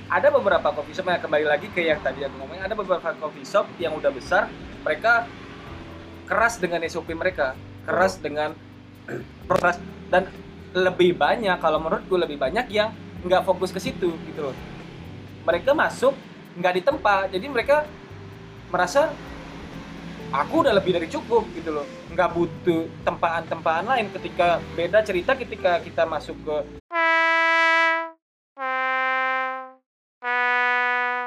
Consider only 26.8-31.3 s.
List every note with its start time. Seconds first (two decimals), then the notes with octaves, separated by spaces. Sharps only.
26.93 E4
28.60 C4
30.25 B3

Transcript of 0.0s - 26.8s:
Ada beberapa coffee shop yang kembali lagi ke yang tadi aku ngomongin ada beberapa coffee shop yang udah besar mereka keras dengan SOP mereka keras dengan proses dan lebih banyak kalau menurutku lebih banyak yang nggak fokus ke situ gitu loh. Mereka masuk nggak ditempa jadi mereka merasa aku udah lebih dari cukup gitu loh. Nggak butuh tempaan-tempaan lain ketika beda cerita ketika kita masuk ke